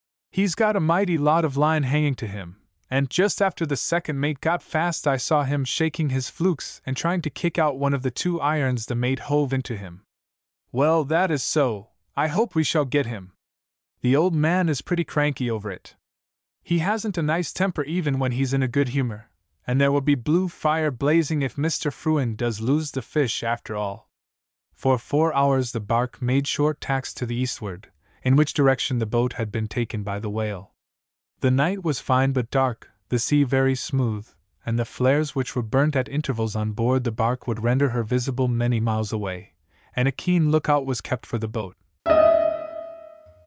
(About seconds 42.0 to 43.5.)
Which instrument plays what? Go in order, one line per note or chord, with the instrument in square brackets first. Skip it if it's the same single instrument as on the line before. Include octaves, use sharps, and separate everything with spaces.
[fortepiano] D#5 E5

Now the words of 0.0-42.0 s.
He's got a mighty lot of line hanging to him, and just after the second mate got fast, I saw him shaking his flukes and trying to kick out one of the two irons the mate hove into him. Well, that is so. I hope we shall get him. The old man is pretty cranky over it. He hasn't a nice temper even when he's in a good humor, and there will be blue fire blazing if Mr. Frewen does lose the fish after all. For four hours the bark made short tacks to the eastward, in which direction the boat had been taken by the whale. The night was fine but dark, the sea very smooth, and the flares which were burnt at intervals on board the bark would render her visible many miles away, and a keen lookout was kept for the boat,